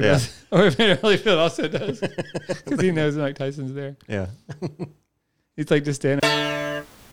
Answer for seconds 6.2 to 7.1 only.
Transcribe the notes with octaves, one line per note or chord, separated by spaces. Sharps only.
D3 A4 E5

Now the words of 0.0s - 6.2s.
yeah. does. Or Van Holyfield also does because he knows Mike Tyson's there. Yeah. He's like just staying